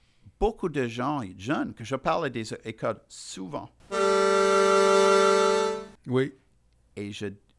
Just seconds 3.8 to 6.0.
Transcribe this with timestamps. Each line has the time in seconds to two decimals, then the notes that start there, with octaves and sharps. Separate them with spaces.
3.92 G3 A3